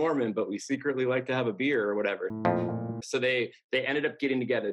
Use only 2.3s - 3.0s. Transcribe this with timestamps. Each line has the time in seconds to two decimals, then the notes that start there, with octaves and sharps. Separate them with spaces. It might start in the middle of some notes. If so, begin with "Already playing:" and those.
Already playing: A2
2.45 F2 A#2 F3
2.69 A#2